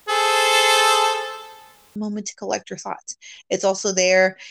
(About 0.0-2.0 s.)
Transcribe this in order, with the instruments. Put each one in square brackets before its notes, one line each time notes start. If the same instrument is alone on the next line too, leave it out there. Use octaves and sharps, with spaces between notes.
[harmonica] G#4 A4 C5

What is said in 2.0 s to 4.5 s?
moment to collect your thoughts. It's also there